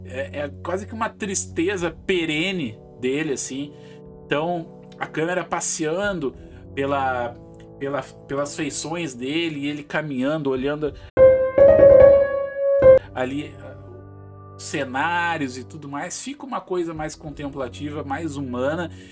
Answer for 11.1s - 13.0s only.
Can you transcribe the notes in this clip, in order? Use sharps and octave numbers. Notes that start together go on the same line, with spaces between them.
C5
C#5
D#5
C#5
C5
C#5
C5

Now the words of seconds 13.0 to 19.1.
ali uh, cenários e tudo mais, fica uma coisa mais contemplativa, mais humana,